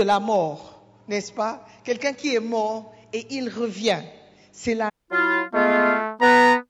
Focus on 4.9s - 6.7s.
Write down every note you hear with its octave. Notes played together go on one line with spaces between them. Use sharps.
F#3 E4 F4
G#3 A3 B3 F4
B3 A#5